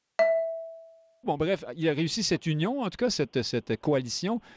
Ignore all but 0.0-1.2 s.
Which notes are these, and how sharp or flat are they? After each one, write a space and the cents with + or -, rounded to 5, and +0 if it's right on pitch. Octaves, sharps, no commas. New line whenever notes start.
E5 -5